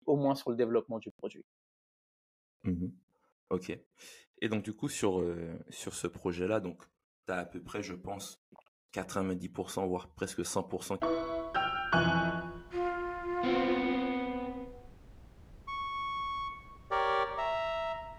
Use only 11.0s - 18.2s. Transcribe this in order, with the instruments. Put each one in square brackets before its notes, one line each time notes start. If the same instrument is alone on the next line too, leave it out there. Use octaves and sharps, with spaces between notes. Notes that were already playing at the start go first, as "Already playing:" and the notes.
[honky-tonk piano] E4 B4 C#6
G5 E6 F6 G6
F2 E3 E4 G#5 C#6 F#6
[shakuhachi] F4
[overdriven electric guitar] B3 C4
[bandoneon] C#6
G4 A#4 C#5 D5
E5 A#5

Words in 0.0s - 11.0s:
au moins sur le développement du produit. Mmh ok. Et donc du coup sur sur ce projet-là, donc tu as à peu près, je pense, 90%, voire presque 100%